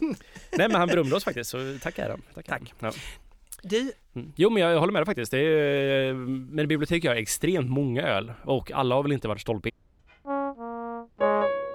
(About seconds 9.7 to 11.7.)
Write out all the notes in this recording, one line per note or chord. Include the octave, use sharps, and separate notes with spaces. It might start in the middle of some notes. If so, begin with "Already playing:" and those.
C#4
A#3
G#3 C#5
C#5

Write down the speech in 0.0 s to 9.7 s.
Nej men han berömde oss faktiskt så tack Adam. Tack. Tack. Ja. Du, Mm. Jo men jag håller med dig faktiskt. Det är, men bibliotek gör extremt många öl och alla har väl inte varit stolpe